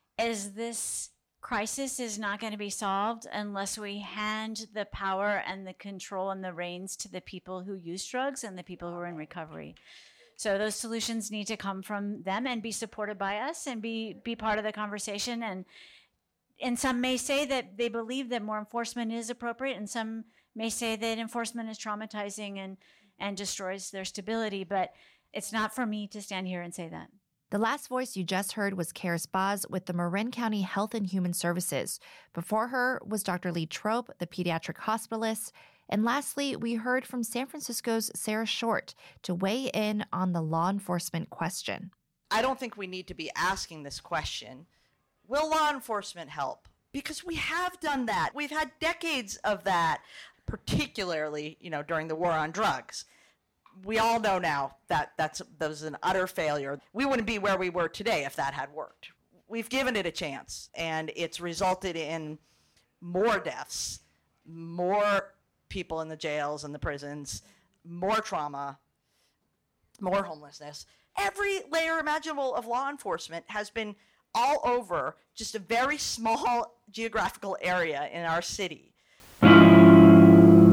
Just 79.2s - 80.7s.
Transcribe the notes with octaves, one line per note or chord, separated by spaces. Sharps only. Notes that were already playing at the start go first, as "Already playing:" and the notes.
G#2 F3 C#4 E4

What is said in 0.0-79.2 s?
is this crisis is not going to be solved unless we hand the power and the control and the reins to the people who use drugs and the people who are in recovery. So those solutions need to come from them and be supported by us and be be part of the conversation. And and some may say that they believe that more enforcement is appropriate and some may say that enforcement is traumatizing and and destroys their stability. But it's not for me to stand here and say that the last voice you just heard was Karis Baz with the Marin County Health and Human Services. Before her was Dr. Lee Trope, the pediatric hospitalist. And lastly, we heard from San Francisco's Sarah Short to weigh in on the law enforcement question. I don't think we need to be asking this question. Will law enforcement help? Because we have done that. We've had decades of that, particularly, you know, during the war on drugs we all know now that that's that was an utter failure. We wouldn't be where we were today if that had worked. We've given it a chance, and it's resulted in more deaths, more people in the jails and the prisons, more trauma, more homelessness. Every layer imaginable of law enforcement has been all over just a very small geographical area in our city